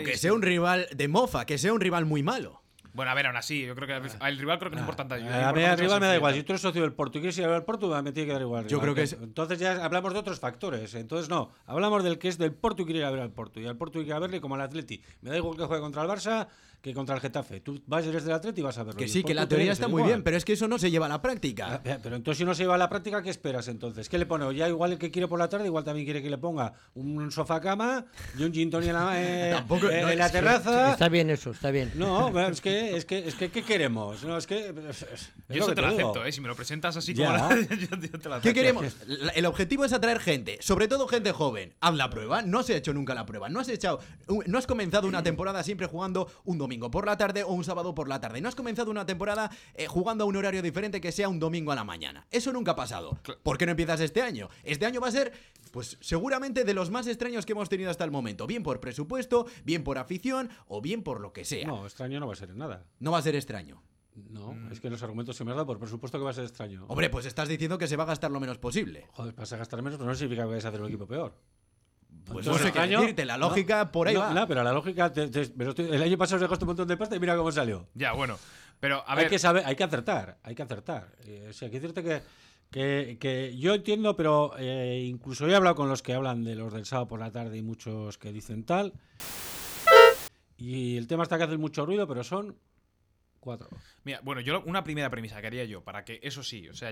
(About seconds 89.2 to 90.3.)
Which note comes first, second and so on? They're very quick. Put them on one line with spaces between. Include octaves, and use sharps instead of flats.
E5 C5 A4 A#4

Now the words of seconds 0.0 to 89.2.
O que sea un rival de mofa, que sea un rival muy malo. Bueno, a ver, aún así, yo creo que al rival creo que no es importante. A mí al rival me da igual. Si tú eres socio del Porto y quieres ir al Porto, me tiene que dar igual. Yo rival. creo que es- Entonces ya hablamos de otros factores. Entonces no, hablamos del que es del Porto y quiere ir a ver al Porto. Y al Porto hay que ir a verle como al Atleti. Me da igual que juegue contra el Barça que contra el Getafe. Tú vas, eres del Atleti y vas a verlo. Que sí, que la te teoría está muy igual. bien, pero es que eso no se lleva a la práctica. Pero entonces si no se lleva a la práctica, ¿qué esperas entonces? ¿Qué le pone? Ya igual el que quiere por la tarde, igual también quiere que le ponga un sofá cama y un gin en la, eh, Tampoco- eh, no, en la es que- terraza. Está bien eso, está bien. No, es que, es que, es que, ¿qué queremos? No, es que. es- es Yo eso te lo digo. acepto, ¿eh? Si me lo presentas así Ya. como la- yo, yo te lo ¿Qué acepto. queremos? La- El objetivo es atraer gente, sobre todo gente joven. Haz la prueba, no se ha hecho nunca la prueba. No has echado, no has comenzado una temporada siempre jugando un domingo por la tarde o un sábado por la tarde. No has comenzado una temporada eh, jugando a un horario diferente que sea un domingo a la mañana. Eso nunca ha pasado. ¿Por qué no empiezas este año? Este año va a ser, pues seguramente de los más extraños que hemos tenido hasta el momento. Bien por presupuesto, bien por afición o bien por lo que sea. No, No, extraño no va a ser en nada. va a ser extraño. No, es que los argumentos que me has dado, por supuesto que va a ser extraño. Hombre, pues estás diciendo que se va a gastar lo menos posible. Joder, vas a gastar menos, pero no significa que vayas a hacer un equipo peor. Pues Entonces, no sé qué extraño- decirte, la lógica por ahí no, va. No, pero la lógica. te- te- pero tú- el año pasado os dejaste un montón de pasta y mira cómo salió. Ya, bueno. Pero, a hay ver. que saber, hay que acertar, hay que acertar. Eh, o sea, hay que decirte que, que, que yo entiendo, pero eh, incluso he hablado con los que hablan de los del sábado por la tarde y muchos que dicen tal.